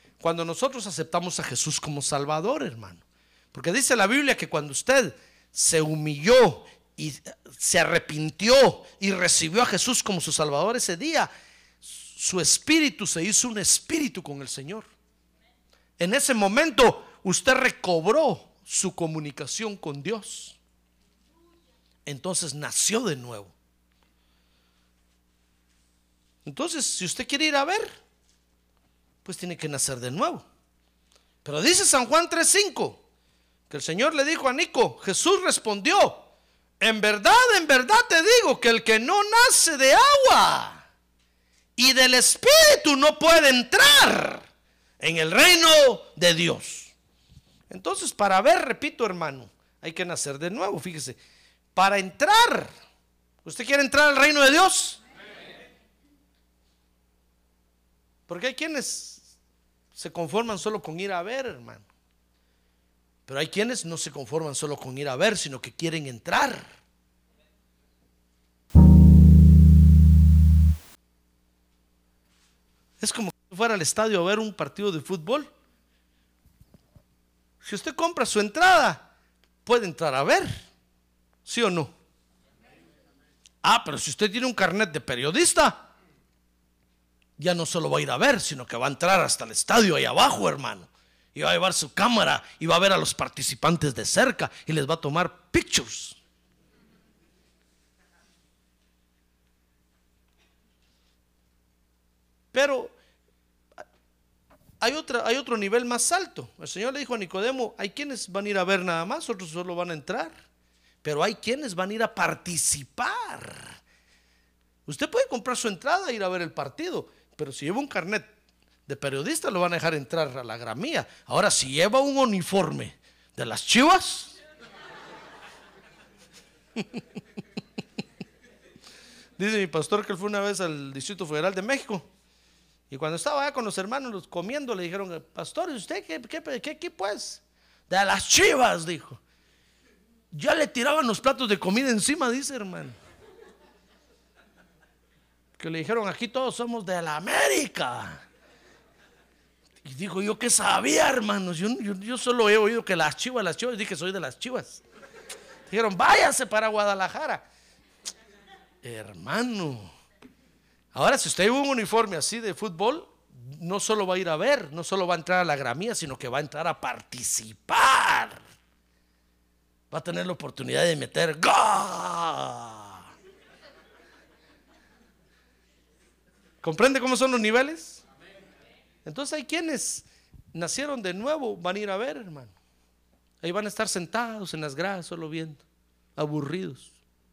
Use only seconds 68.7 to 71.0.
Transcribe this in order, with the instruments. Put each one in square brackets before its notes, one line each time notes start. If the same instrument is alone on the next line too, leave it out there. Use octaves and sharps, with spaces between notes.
[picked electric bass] D#2 D#3 F#3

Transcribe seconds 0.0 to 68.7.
cuando nosotros aceptamos a Jesús como Salvador, hermano. Porque dice la Biblia que cuando usted se humilló y se arrepintió y recibió a Jesús como su Salvador ese día, su espíritu se hizo un espíritu con el Señor. En ese momento usted recobró su comunicación con Dios. Entonces nació de nuevo. Entonces, si usted quiere ir a ver, pues tiene que nacer de nuevo. Pero dice San Juan 3:5 que el Señor le dijo a Nico, Jesús respondió, en verdad, en verdad te digo que el que no nace de agua y del Espíritu no puede entrar en el reino de Dios. Entonces, para ver, repito hermano, hay que nacer de nuevo, fíjese, para entrar, ¿usted quiere entrar al reino de Dios? Porque hay quienes se conforman solo con ir a ver, hermano. Pero hay quienes no se conforman solo con ir a ver, sino que quieren entrar.